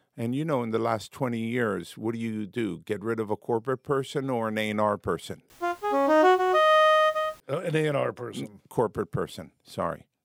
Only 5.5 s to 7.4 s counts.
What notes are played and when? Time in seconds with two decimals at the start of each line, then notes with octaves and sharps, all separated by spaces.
5.62 F4
5.83 G#4
5.92 C#4
6.08 D#4
6.23 F#4
6.38 F#4
6.54 D#5
7.15 D#5